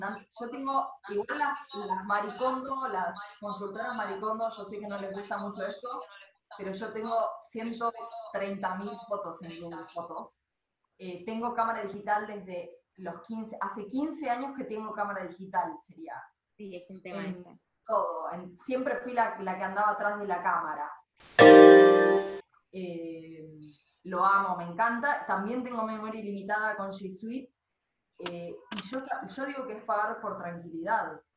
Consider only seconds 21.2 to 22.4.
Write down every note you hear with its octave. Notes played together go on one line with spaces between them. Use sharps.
F3 G3 D#4 G4 A#4 A6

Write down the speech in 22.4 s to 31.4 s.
Eh, lo amo, me encanta. También tengo memoria ilimitada con G Suite. Eh, y yo, yo, digo que es pagar por tranquilidad.